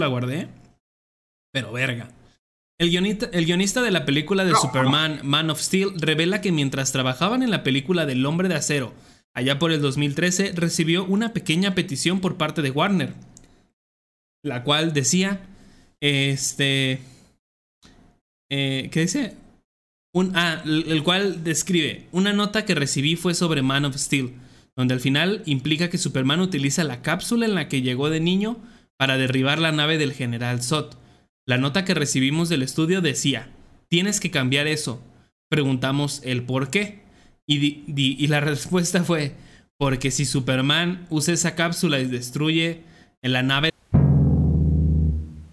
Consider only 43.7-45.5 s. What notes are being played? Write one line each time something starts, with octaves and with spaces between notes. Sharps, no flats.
D#2 C#3 F#3 A#3